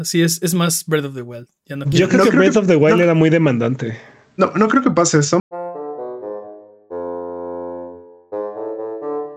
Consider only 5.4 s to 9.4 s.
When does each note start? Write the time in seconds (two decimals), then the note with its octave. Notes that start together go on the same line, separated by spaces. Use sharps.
5.52 F3
5.75 D3
5.98 B2
6.22 G#2
6.91 F2
8.32 G#2
8.56 A2
8.79 A2
9.02 D3